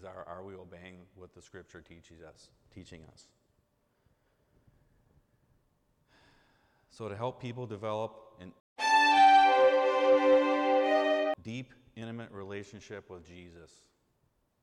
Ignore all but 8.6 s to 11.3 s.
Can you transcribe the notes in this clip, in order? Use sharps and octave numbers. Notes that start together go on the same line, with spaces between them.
D4 G4 A5
G5
C5
C5
C5
D#5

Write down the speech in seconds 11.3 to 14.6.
deep, intimate relationship with Jesus,